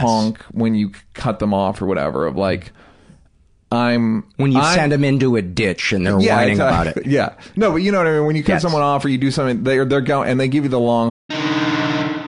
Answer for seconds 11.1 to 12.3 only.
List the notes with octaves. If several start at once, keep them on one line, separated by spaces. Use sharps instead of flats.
D3 D#4